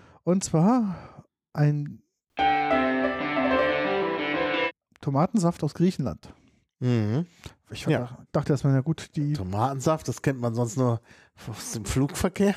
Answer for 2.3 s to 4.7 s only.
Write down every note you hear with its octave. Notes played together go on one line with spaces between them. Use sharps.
D3 G5
C3 E5
D5
D3
C3 E5
D5
D3 C5
D5
D3
G3
E3
D3
E3 C5
D3
E3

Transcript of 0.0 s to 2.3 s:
und zwar ein